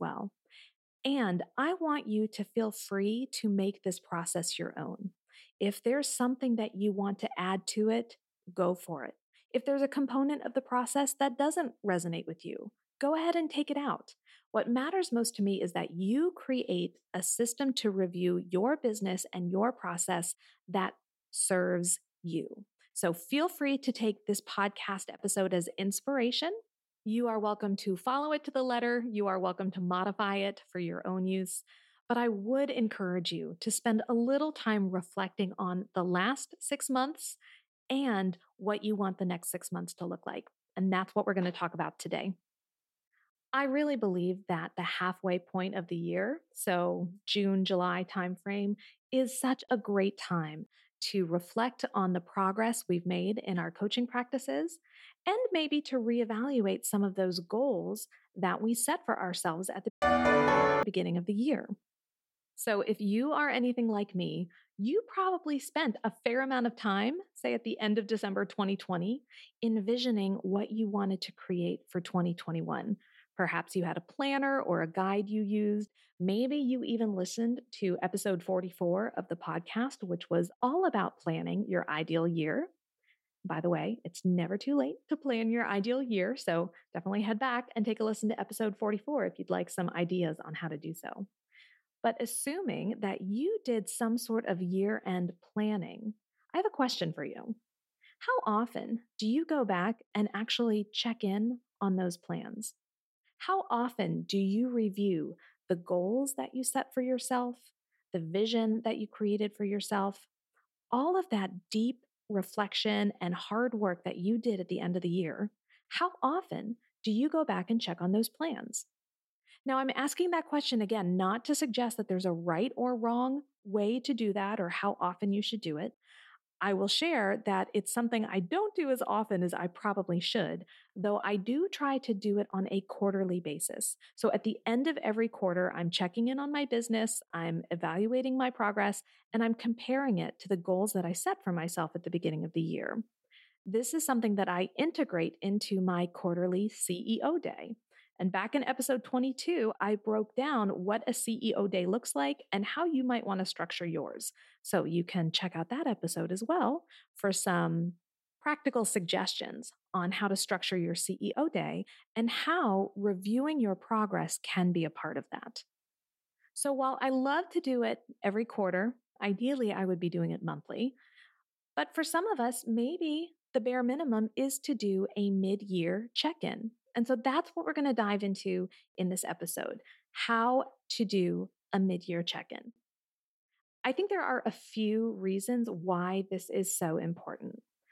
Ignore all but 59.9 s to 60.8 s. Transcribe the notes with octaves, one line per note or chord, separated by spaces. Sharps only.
E2 D5 F#5
D3 B4 D5
F#3 A4 C#5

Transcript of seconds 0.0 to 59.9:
well. And I want you to feel free to make this process your own. If there's something that you want to add to it, go for it. If there's a component of the process that doesn't resonate with you, go ahead and take it out. What matters most to me is that you create a system to review your business and your process that serves you. So feel free to take this podcast episode as inspiration. You are welcome to follow it to the letter. You are welcome to modify it for your own use. But I would encourage you to spend a little time reflecting on the last six months and what you want the next six months to look like. And that's what we're going to talk about today. I really believe that the halfway point of the year, so June, July timeframe, is such a great time to reflect on the progress we've made in our coaching practices and maybe to reevaluate some of those goals that we set for ourselves at the